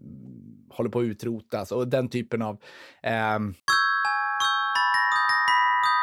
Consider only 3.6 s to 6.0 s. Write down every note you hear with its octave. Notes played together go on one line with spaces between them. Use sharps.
C#6 E6 G6 G#6
G#5
C#6 E6 G6
B5 A6
A#6
D#6 G6
A#6
B5 B6
D#6 G6